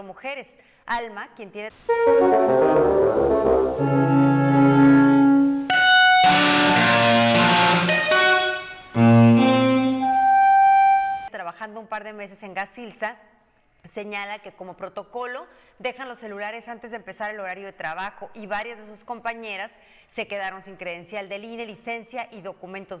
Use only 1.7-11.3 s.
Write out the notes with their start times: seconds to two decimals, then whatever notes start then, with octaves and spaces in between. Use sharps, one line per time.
1.89 A#4
2.07 C#4
2.21 F#4
2.32 A3
2.48 C3
2.61 D#3
2.75 D2
2.89 G3
3.01 A2
3.15 C#2
3.30 A3
3.45 C2
3.78 C#3 E3 C#4 A4
4.50 C#4
5.70 F#5
6.24 F#3 D4
6.76 A#2
7.35 F3 F#3
7.89 D#5
8.12 F#4
8.95 A#2
9.38 C4
10.03 G5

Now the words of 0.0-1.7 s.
mujeres. Alma, quien tiene